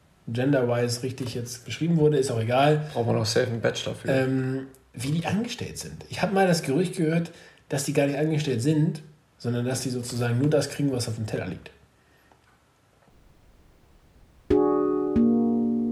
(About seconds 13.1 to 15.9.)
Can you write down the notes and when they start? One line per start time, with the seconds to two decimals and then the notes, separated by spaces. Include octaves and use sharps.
14.50 D4 F#4 G#4
15.16 A#3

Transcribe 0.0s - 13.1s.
genderwise richtig jetzt beschrieben wurde, ist auch egal. Braucht man noch safe einen Bachelor für. Ähm, wie die angestellt sind. Ich habe mal das Gerücht gehört, dass die gar nicht angestellt sind, sondern dass die sozusagen nur das kriegen, was auf dem Teller liegt.